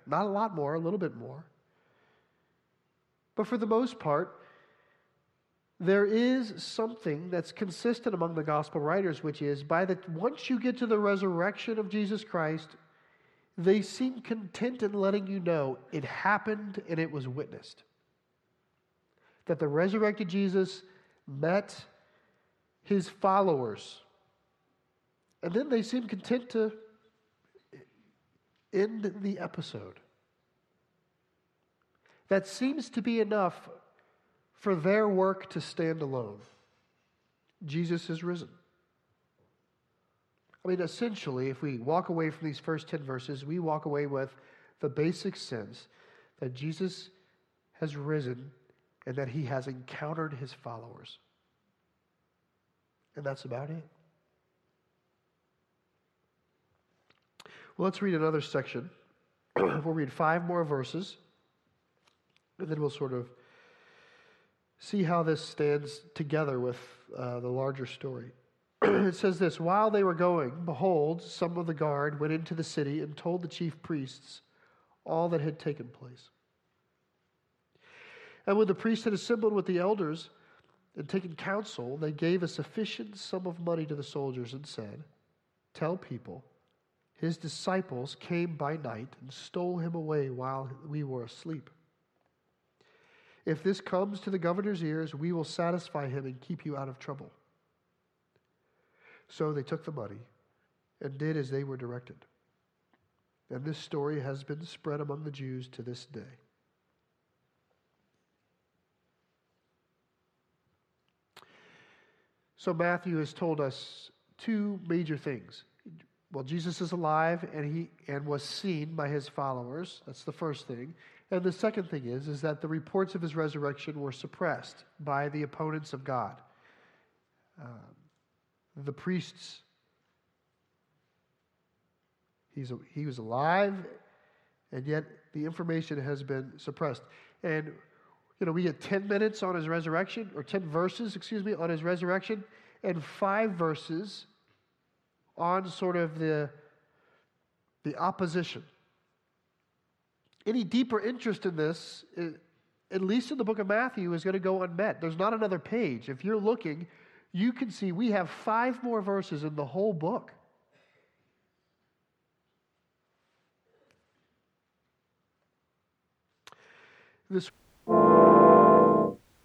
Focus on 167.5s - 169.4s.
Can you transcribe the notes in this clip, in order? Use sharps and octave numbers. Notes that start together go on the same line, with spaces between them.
C2 G2 A#2 E3 A3 F4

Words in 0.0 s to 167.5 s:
a lot more, a little bit more. But for the most part, there is something that's consistent among the gospel writers, which is by the once you get to the resurrection of Jesus Christ, they seem content in letting you know it happened and it was witnessed. That the resurrected Jesus met his followers. And then they seem content to end the episode. That seems to be enough for their work to stand alone. Jesus is risen. I mean, essentially, if we walk away from these first 10 verses, we walk away with the basic sense that Jesus has risen and that he has encountered his followers. And that's about it. Well, let's read another section. we'll read five more verses, and then we'll sort of see how this stands together with uh, the larger story. it says this While they were going, behold, some of the guard went into the city and told the chief priests all that had taken place. And when the priests had assembled with the elders and taken counsel, they gave a sufficient sum of money to the soldiers and said, Tell people, his disciples came by night and stole him away while we were asleep. If this comes to the governor's ears, we will satisfy him and keep you out of trouble. So they took the money and did as they were directed. And this story has been spread among the Jews to this day. So Matthew has told us two major things. Well, Jesus is alive and he and was seen by his followers. That's the first thing. And the second thing is, is that the reports of his resurrection were suppressed by the opponents of God. Um, the priests, he's, he was alive, and yet the information has been suppressed. And, you know, we get 10 minutes on his resurrection, or 10 verses, excuse me, on his resurrection, and five verses on sort of the, the opposition any deeper interest in this, at least in the book of Matthew, is going to go unmet. There's not another page. If you're looking, you can see we have five more verses in the whole book. This